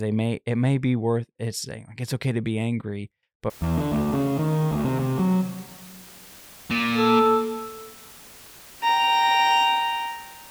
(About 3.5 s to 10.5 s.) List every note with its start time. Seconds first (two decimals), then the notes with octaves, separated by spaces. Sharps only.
3.62 E2
3.77 D3
3.92 D2
4.13 C#3
4.39 D#3
4.72 D2
4.84 C3
5.00 C3
5.19 F#3
6.71 A#2
6.96 A4
8.82 G5 A#5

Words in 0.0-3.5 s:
They may it may be worth it's saying like it's okay to be angry,